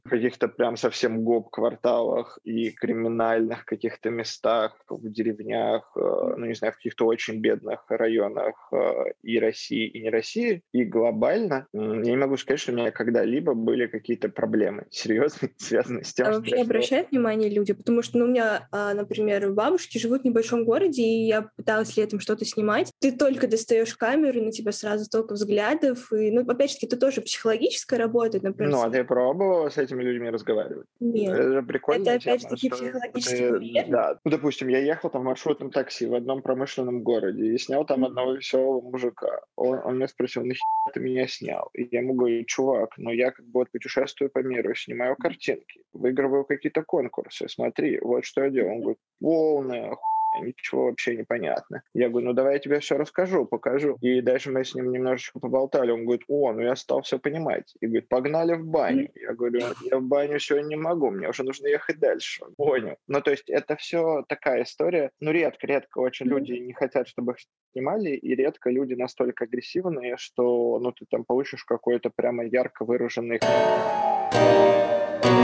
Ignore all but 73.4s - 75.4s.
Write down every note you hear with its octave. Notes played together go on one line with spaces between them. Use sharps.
D#3 F#3 A3 D5
D#5
E5
G#5
G5
A#2 G3 A#3 D#4 D5
B2 F#3 A#3 A#4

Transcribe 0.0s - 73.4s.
В каких-то прям совсем гоп-кварталах и криминальных каких-то местах, в деревнях, э, ну, не знаю, в каких-то очень бедных районах э, и России, и не России. И глобально я не могу сказать, что у меня когда-либо были какие-то проблемы серьезные, связанные с тем, а что... вообще обращают внимание люди? Потому что, ну, у меня, а, например, бабушки живут в небольшом городе, и я пыталась летом что-то снимать. Ты только достаешь камеру, на тебя сразу столько взглядов. И, ну, опять же, это тоже психологическая работа, например. Ну, а ты пробовала с этими людьми разговаривать? Нет. Это прикольно. Это, опять же, таки психологический Да. Ну, допустим, я ехал там в маршрутном такси в одном промышленном городе и снял там одного веселого мужика. Он, он меня спросил, нахер ты меня снял? И я ему говорю, чувак, ну я как бы вот путешествую по миру, снимаю картинки, выигрываю какие-то конкурсы, смотри, вот что я делаю. Он говорит, полная ничего вообще не понятно. Я говорю, ну давай я тебе все расскажу, покажу. И дальше мы с ним немножечко поболтали. Он говорит, о, ну я стал все понимать. И говорит, погнали в баню. Я говорю, я в баню сегодня не могу, мне уже нужно ехать дальше. Понял. Ну то есть это все такая история. Ну редко, редко очень люди не хотят, чтобы их снимали, и редко люди настолько агрессивные, что ну ты там получишь какой-то прямо ярко выраженный